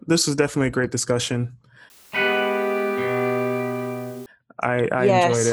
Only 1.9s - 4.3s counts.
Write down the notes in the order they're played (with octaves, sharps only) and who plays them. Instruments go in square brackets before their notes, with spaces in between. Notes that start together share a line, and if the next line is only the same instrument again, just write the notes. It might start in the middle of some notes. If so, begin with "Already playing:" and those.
[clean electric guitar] G#3 B4 F#5 [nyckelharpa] B3 G4
[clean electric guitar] B2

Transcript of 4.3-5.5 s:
I, I yes. enjoyed